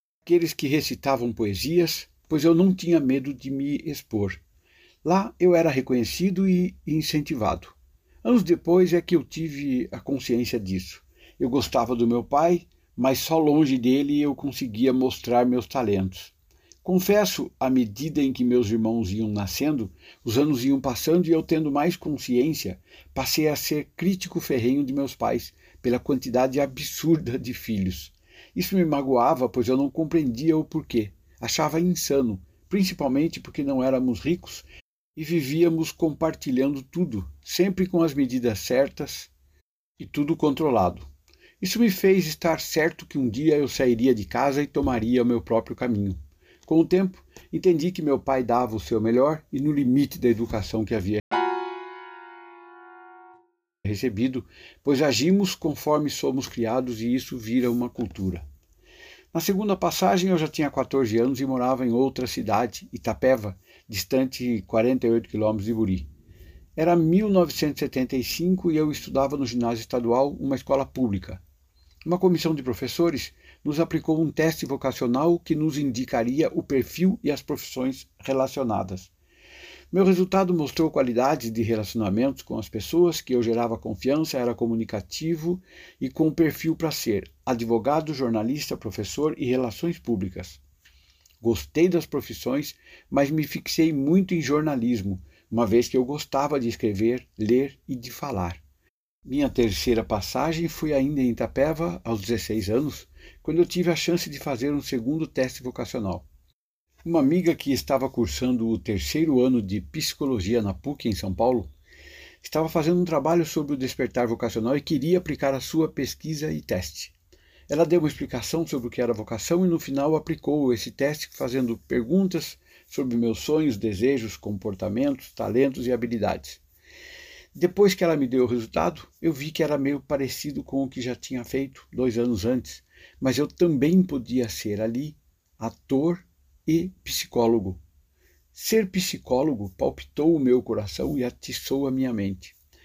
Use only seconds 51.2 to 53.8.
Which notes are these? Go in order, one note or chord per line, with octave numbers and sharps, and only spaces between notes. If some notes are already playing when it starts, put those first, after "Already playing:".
F4 F#4 F#5 G#5 A#5 B5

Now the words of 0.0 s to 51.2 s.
aqueles que recitavam poesias, pois eu não tinha medo de me expor. Lá eu era reconhecido e incentivado. Anos depois é que eu tive a consciência disso. Eu gostava do meu pai, mas só longe dele eu conseguia mostrar meus talentos. Confesso, à medida em que meus irmãos iam nascendo, os anos iam passando e eu tendo mais consciência, passei a ser crítico ferrenho de meus pais pela quantidade absurda de filhos. Isso me magoava, pois eu não compreendia o porquê. Achava insano, principalmente porque não éramos ricos e vivíamos compartilhando tudo, sempre com as medidas certas e tudo controlado. Isso me fez estar certo que um dia eu sairia de casa e tomaria o meu próprio caminho. Com o tempo, entendi que meu pai dava o seu melhor e no limite da educação que havia